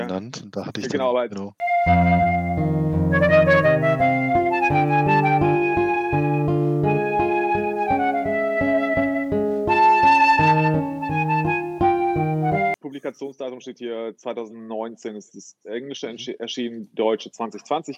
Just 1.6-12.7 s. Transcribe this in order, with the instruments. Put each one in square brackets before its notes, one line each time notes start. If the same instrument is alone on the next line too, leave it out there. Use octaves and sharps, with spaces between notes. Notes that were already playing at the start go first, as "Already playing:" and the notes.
Already playing: [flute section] F5
[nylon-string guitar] F2
F2
D#3
F2
[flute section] C#5
D5
[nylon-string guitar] D#3 [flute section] D#5
[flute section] C#5
[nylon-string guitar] C3 [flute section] D#5
[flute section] E5
[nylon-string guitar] C4 [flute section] F5
[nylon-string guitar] F4
[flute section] A5
G#5
[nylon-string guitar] D3 [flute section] G5
[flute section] G#5
[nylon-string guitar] G3 [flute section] A5
[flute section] G5
[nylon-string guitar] F4 [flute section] G#5
[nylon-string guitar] F4
D3
F4
[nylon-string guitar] G#3 [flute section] G#5
[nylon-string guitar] F4
G#3
[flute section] G#5
[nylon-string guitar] C#4 [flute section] G5
[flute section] F#5
F5
[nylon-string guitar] G#3 [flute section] E5
[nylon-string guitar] C#4
C#4
G#3
[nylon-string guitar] F4 [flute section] A5
[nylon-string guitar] C#4
D#3
C#4
[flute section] A5
[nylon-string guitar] D#3 [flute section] G#5
[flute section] A5
[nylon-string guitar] F4 [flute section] G#5
[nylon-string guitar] F4 [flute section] G5
[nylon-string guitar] D#3
[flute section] F#5
[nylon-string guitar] G3 [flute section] F5